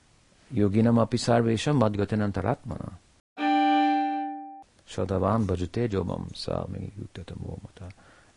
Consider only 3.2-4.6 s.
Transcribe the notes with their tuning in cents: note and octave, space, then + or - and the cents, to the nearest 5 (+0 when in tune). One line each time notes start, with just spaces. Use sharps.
D4 +15 G5 +0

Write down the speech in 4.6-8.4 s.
Shadavan bhajate jobam sami yuktatamo mata.